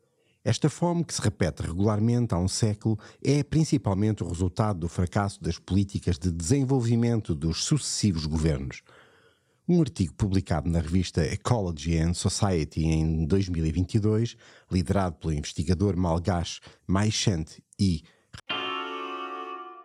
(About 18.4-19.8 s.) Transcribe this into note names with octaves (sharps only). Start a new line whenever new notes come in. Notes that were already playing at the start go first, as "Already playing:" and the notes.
C#4 D#4 F4 F#4 A4 C#5 D6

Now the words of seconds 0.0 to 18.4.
Esta fome, que se repete regularmente há um século, é principalmente o resultado do fracasso das políticas de desenvolvimento dos sucessivos governos. Um artigo publicado na revista Ecology and Society em 2022, liderado pelo investigador malgache Maishant I